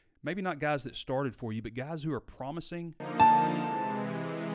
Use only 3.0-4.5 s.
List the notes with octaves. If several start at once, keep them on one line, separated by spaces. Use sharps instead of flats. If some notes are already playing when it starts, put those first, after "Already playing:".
Already playing: D3 F3 A#3 D#4
A5
C3 E3 G#3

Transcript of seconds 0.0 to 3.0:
Maybe not guys that started for you, but guys who are promising